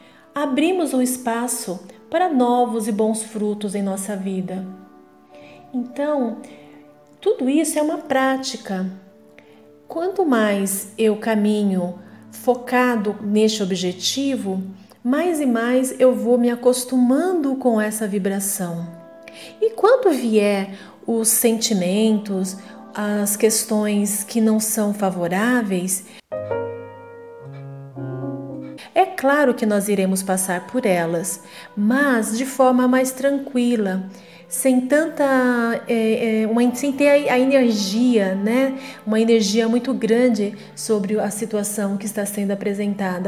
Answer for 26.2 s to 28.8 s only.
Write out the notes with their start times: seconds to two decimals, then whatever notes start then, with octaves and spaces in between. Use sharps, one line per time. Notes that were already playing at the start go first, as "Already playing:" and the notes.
26.32 G#2 C5 D#5
26.50 A#4 C#5
27.41 C#3
27.95 C3 C#4 F4
28.10 F#4
28.22 C#4 F4
28.49 C4 D#4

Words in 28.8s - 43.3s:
é claro que nós iremos passar por elas, mas de forma mais tranquila, sem tanta, é, é, uma, sem ter a, a, energia, né? Uma energia muito grande sobre a situação que está sendo apresentada.